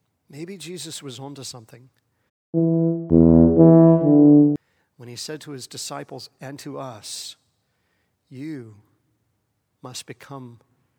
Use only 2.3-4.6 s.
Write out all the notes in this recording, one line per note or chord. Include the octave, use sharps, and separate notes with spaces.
E3
E2
E3
D3